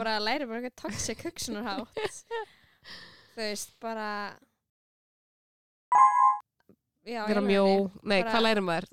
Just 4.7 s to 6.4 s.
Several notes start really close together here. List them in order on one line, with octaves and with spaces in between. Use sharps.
B5 G#5 C6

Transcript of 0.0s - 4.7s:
bara, læri bara eitthvað toxic hugsunarhátt. Þú veist, bara